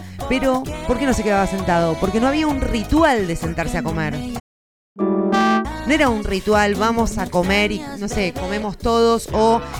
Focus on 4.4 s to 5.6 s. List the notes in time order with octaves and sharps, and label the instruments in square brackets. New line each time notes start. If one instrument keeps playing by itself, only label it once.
[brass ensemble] G3 G#3 [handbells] E4 F#4 D6
[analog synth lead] A3 [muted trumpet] G4